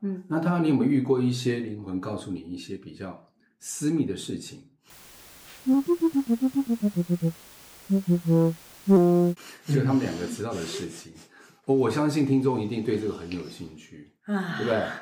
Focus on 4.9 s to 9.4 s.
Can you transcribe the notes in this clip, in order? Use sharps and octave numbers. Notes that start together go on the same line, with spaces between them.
C4
C#4
F4
E4
C#4
A#3
C4
C#4
A#3
G#3
F3
F3
E3
G3
F3
E3
G3
F3